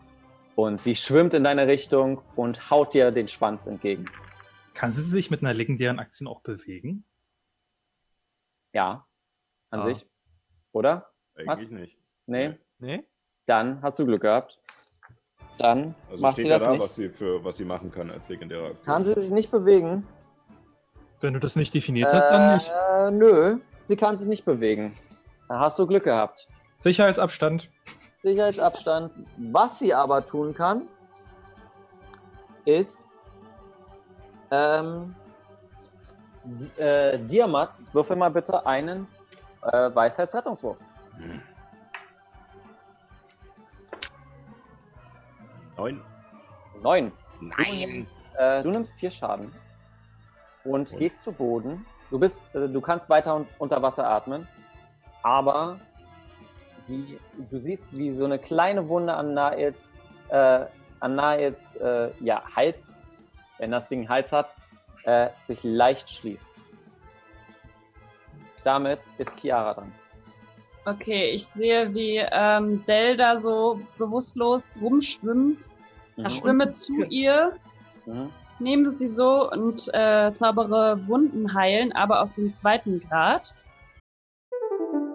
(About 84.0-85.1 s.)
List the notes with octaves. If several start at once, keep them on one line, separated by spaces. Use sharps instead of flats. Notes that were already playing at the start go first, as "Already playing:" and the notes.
B4
A4
G4
E4
D4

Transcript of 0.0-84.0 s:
Und sie schwimmt in deine Richtung und haut dir den Schwanz entgegen. Kann sie sich mit einer legendären Aktion auch bewegen? Ja. An Ah. sich. Oder? Eigentlich nicht. Nee? Nee? Dann hast du Glück gehabt. Dann Also macht steht sie ja das da, nicht. was sie, für, was sie machen kann als legendäre Aktion. Kann sie sich nicht bewegen? Wenn du das nicht definiert hast, dann nicht. Äh, nö, sie kann sich nicht bewegen. Da hast du Glück gehabt. Sicherheitsabstand. Sicherheitsabstand. Was sie aber tun kann, ist ähm, äh, Diamats, würfel mal bitte einen äh, Weisheitsrettungswurf. Neun. Neun. Du Nein. nimmst, äh, du nimmst vier Schaden und gehst zu Boden. Du bist, äh, du kannst weiter un unter Wasser atmen, aber die, du siehst, wie so eine kleine Wunde an Nails, äh, an Nails, äh, ja, Hals, wenn das Ding Hals hat, äh, sich leicht schließt. Damit ist Chiara dran. Okay, ich sehe, wie ähm, Dell da so bewusstlos rumschwimmt. Mhm. Ich schwimme zu ihr, Mhm. nehme sie so und äh, zaubere Wunden heilen, aber auf dem zweiten Grad.